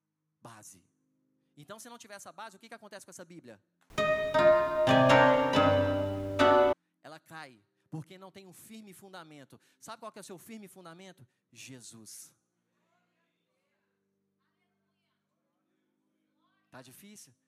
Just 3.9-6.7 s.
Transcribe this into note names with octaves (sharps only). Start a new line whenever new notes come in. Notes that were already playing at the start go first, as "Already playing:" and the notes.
D#5
D#4 F4
C3 D5 G#5
C4 D4 A#4 C#5 C6
G2 A5 B5
B3 D4 F#4 D5 E5